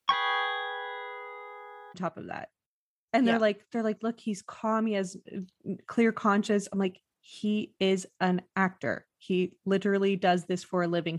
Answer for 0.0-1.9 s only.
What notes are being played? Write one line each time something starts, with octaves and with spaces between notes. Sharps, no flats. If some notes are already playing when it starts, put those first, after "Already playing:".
G#4 B4 G5 C#6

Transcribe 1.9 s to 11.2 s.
top of that. And they're yeah. like, they're like, look, he's calm, he has uh, clear conscience. I'm like, he is an actor. He literally does this for a living.